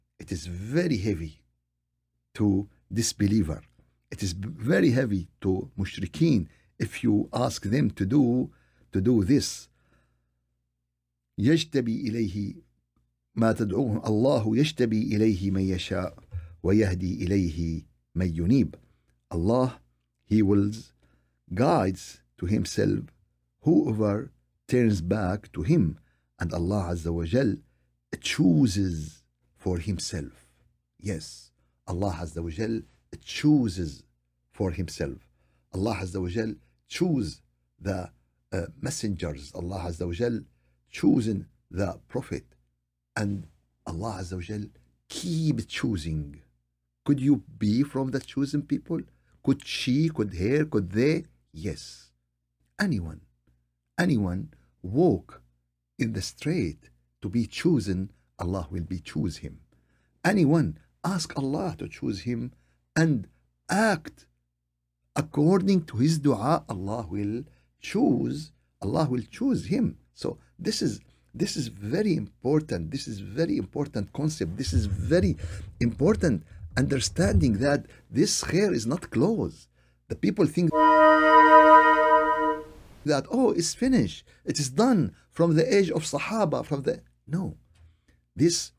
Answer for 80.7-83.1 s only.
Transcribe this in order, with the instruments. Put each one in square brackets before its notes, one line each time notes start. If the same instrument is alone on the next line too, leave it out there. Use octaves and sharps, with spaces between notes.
[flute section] D#4 A#4 D#5 B5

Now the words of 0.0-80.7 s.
it is very heavy to disbeliever it is very heavy to مشركين if you ask them to do to do this يجتبي إليه ما تدعوهم الله يجتبي إليه من يشاء ويهدي إليه من ينيب Allah He wills guides to Himself whoever turns back to Him and Allah Azza wa Jal chooses for Himself yes Allah Azza wa Jal chooses for Himself Allah Azza wa Jal choose the uh, messengers Allah Azza wa Jal choosing the prophet and Allah Azza wa Jal keep choosing. Could you be from the chosen people? Could she, could her, could they? Yes. Anyone, anyone walk in the straight to be chosen, Allah will be choose him. Anyone ask Allah to choose him and act according to his dua, Allah will choose, Allah will choose him. So this is this is very important. This is very important concept. This is very important understanding that this khair is not closed. The people think